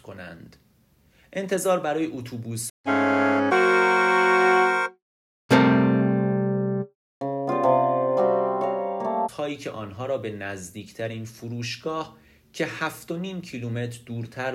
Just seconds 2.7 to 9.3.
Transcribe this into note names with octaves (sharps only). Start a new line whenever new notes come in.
G#2 A3 C#4 F5
F#3 A#3 F#4 A#4 C5 C#6
C3 G3 A3 C4 A#4 C5
C#3
B3 F4 G4 D5
C3
G3 C4 F#4 G4
C#5 F5 A#5
A3 A#3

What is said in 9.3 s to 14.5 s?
هایی که آنها را به نزدیکترین فروشگاه که هفت و نیم کیلومتر دورتر